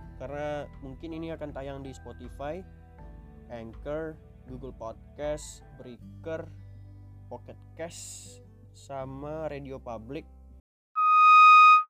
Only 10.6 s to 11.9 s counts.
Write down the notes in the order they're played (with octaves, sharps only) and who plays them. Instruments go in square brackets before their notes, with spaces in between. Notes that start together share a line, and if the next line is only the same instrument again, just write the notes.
[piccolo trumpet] D#6